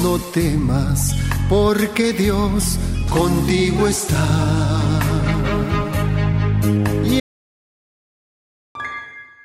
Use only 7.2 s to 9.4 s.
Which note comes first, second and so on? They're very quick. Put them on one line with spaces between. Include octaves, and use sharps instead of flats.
D6 G#6 C7